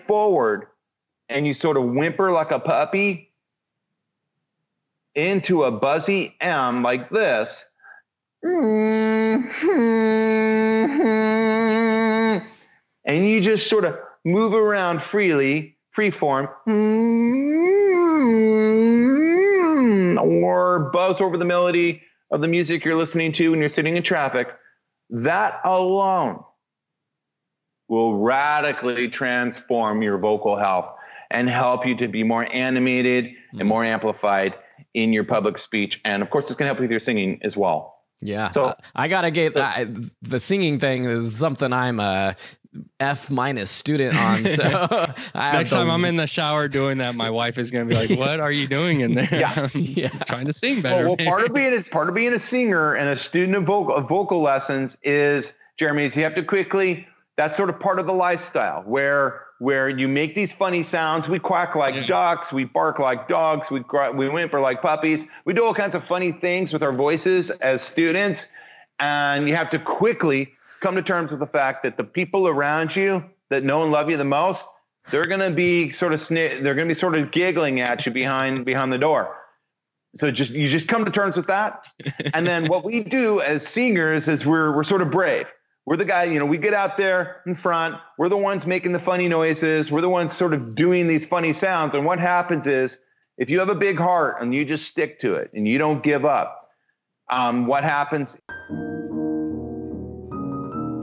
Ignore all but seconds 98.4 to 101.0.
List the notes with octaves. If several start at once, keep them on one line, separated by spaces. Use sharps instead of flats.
G6
G#1 G2 E3 A#3
D#2 D#3 A#3 D#4
E2 B2 A#3 D#4
E2 B2 G3
C#2 B2 G3 A#3 C#4 D#6
D#6
D#6
E1 D#2 D#3 A#3 C#4 E6